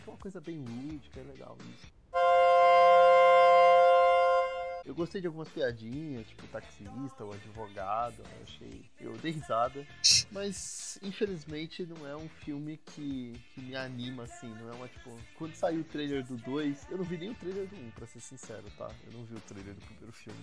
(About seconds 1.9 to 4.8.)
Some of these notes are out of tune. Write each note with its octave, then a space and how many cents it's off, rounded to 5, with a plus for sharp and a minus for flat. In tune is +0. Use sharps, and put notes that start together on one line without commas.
C5 +5 F5 +0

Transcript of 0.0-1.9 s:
Que é uma coisa bem lúdica, é legal isso.